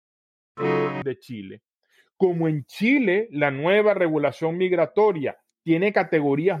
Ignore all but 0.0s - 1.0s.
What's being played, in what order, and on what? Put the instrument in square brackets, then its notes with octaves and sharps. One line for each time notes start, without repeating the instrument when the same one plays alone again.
[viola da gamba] C#3 F#3 D#4 [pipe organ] F4 A4